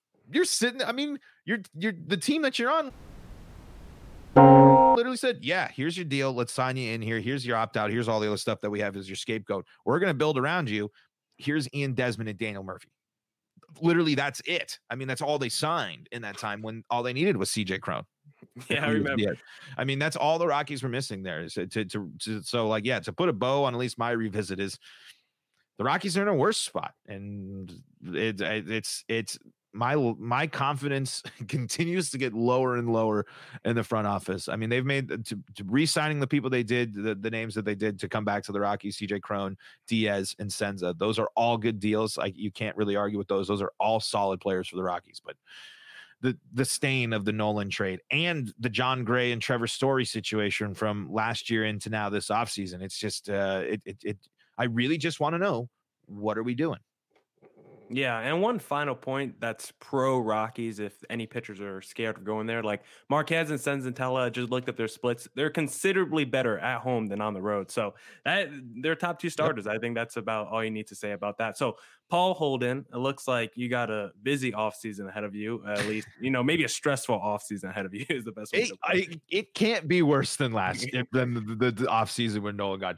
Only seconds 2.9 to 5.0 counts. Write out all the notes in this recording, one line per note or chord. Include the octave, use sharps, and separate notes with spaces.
C#3 C4 A#4 F5